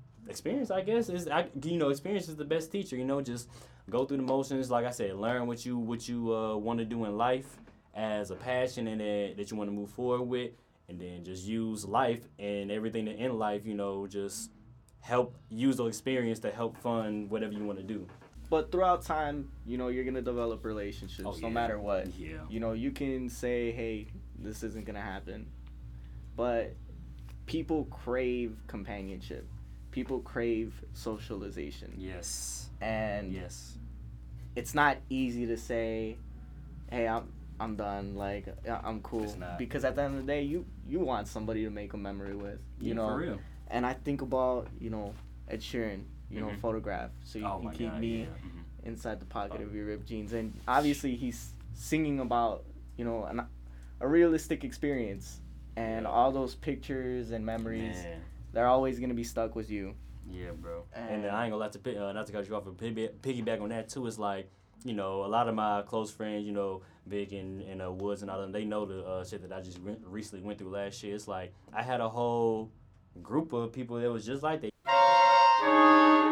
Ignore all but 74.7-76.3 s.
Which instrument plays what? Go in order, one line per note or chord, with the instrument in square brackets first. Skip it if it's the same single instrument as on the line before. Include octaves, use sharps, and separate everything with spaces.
[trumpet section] C5 A#5 [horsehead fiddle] C#5 F5
[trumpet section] D4 C#5 [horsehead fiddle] D#4 G#4